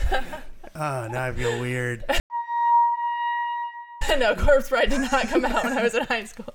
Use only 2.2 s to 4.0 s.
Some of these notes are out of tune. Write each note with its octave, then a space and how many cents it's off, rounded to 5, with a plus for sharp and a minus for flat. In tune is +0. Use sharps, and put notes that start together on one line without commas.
A#5 +20
A#5 +35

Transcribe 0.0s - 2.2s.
Were that young. Oh, now I feel weird.